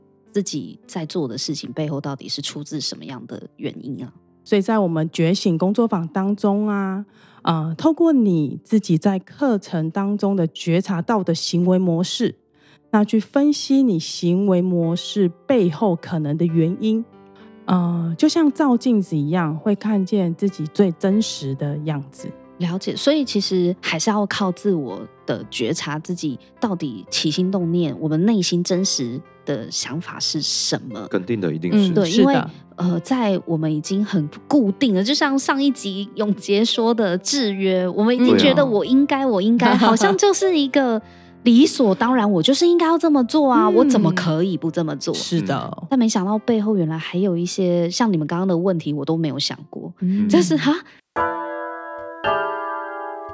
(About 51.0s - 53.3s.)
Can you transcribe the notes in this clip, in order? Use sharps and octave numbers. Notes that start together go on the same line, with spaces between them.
E4 B4 D5 F5 A5 B5 F#6
G4 G#4 D5 E5 A5 B5 F6 G6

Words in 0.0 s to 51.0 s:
自己在做的事情背后到底是出自什么样的原因啊。所以在我们觉醒工作坊当中啊，呃，透过你自己在课程当中的觉察到的行为模式，那去分析你行为模式背后可能的原因，呃，就像照镜子一样，会看见自己最真实的样子。了解，所以其实还是要靠自我的觉察，自己到底起心动念，我们内心真实的想法是什么？肯定的，一定是、嗯、对，因为呃，在我们已经很固定了，就像上一集永杰说的制约，我们已经觉得我应该，我应该， 好像就是一个理所当然，我就是应该要这么做啊，嗯、我怎么可以不这么做？是的，但没想到背后原来还有一些像你们刚刚的问题，我都没有想过，嗯、就是哈。